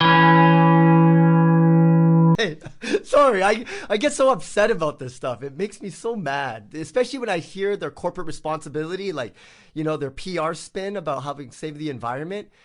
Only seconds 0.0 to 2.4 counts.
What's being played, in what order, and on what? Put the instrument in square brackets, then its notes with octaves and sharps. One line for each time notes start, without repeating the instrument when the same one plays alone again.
[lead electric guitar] E3 C#4